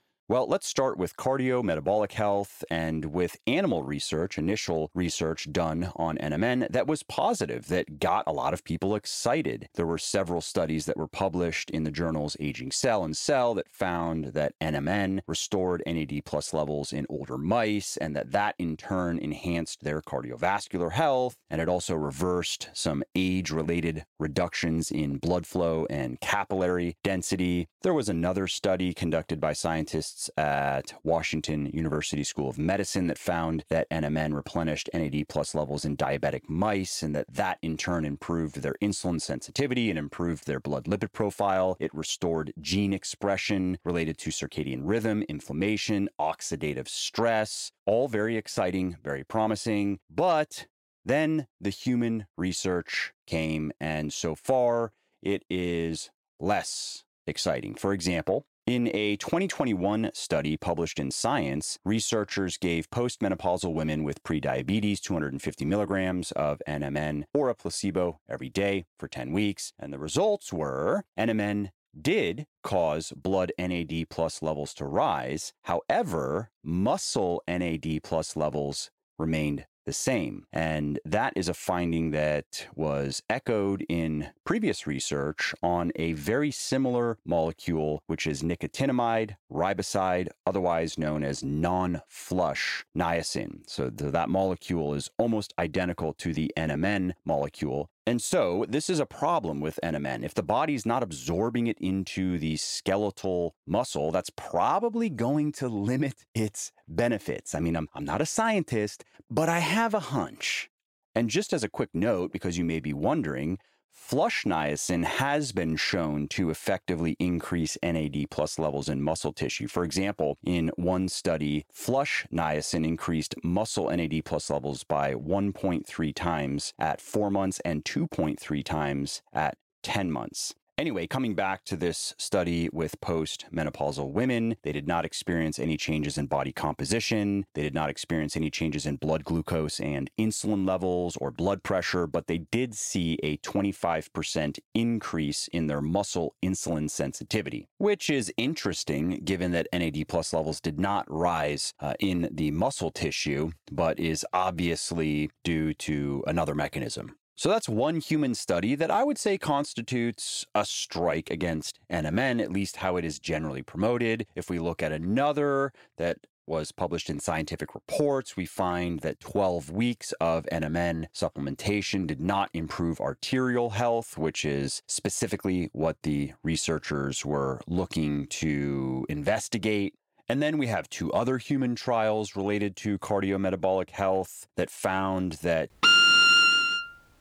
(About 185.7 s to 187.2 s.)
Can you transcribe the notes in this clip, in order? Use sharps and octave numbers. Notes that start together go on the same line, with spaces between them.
F6